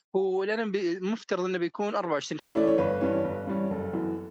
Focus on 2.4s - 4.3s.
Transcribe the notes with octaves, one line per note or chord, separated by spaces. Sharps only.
E3 A3 C#4 E4 D5
C#5
G1 B4
G2 E3 G3 C#4
G1
G2 E3 G3 C#4
F#1 A4
F#2 E3 B3 E4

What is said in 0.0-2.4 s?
هو لأن مفترض إنه بيكون 24